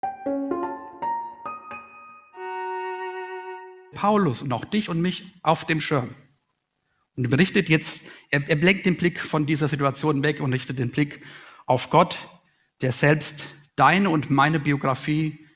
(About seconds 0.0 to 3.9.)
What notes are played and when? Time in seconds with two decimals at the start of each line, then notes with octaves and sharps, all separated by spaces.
0.03 G5
0.26 C#4
0.51 F4
0.63 A5
1.02 A#5
1.46 D#6
1.71 D#7
2.37 F#4 A#5